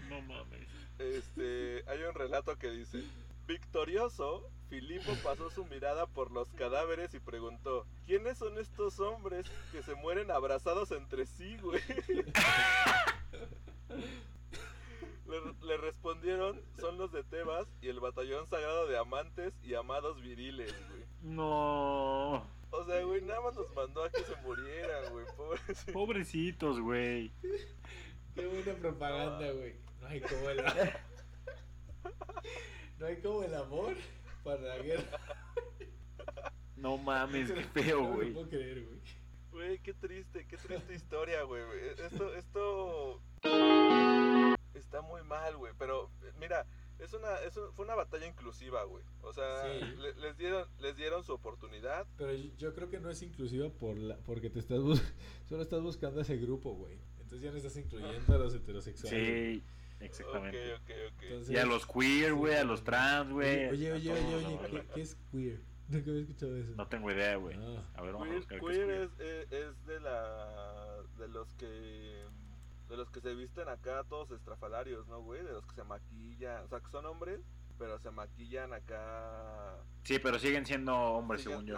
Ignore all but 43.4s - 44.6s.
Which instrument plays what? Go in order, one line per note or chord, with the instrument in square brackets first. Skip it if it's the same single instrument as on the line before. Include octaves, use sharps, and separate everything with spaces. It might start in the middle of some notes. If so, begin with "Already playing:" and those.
[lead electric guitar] D#4 [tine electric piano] A#4
[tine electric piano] G#4
F#4
G#4
[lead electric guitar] B3 [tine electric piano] F#4
[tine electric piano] F#4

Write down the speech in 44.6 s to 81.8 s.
está muy mal, güey. Pero, eh, mira, es una, es un- fue una batalla inclusiva, güey. O sea, Sí. le- les, dieron, les dieron su oportunidad. Pero yo- yo creo que no es inclusiva por la, porque te estás bus- solo estás buscando a ese grupo, güey. Entonces ya no estás incluyendo a los heterosexuales. Sí, exactamente. ok, ok. Entonces- Y a los queer, güey, a los trans, güey. Oye, oye, oye, oye, ¿qué, es queer? Nunca había escuchado eso. No tengo idea, güey. Ah. A ver, vamos a Queer, buscar qué es queer queer. es, eh, es de la de los que de los que se visten acá todos estrafalarios, ¿no, güey? De los que se maquillan, o sea, que son hombres, pero se maquillan acá Sí, pero siguen siendo hombres, siguen, según yo.